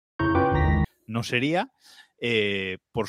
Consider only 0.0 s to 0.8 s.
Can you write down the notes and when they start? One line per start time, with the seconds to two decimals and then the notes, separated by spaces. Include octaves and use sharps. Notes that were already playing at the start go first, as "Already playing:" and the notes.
0.19 F2 C#3 E4 A#5 C#6 G6
0.35 F#2 C#4 F4 B4 G5 D6
0.52 G#1 D#2 D3 A#5 A#6 B6
0.65 D#3 G#3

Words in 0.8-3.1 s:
no sería. Eh, por